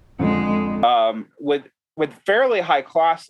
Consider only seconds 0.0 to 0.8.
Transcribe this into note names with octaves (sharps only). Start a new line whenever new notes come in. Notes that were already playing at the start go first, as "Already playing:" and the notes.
F2 D3 F3 G#3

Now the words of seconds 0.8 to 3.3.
um, with with fairly high class